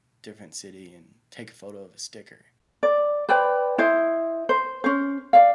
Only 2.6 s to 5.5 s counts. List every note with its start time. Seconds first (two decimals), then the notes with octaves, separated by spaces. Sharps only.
2.83 D5
3.29 B4 C5 D5 G5
3.78 E4 C5 D#5
4.49 C5
4.84 C#4 C5
5.33 D5 F5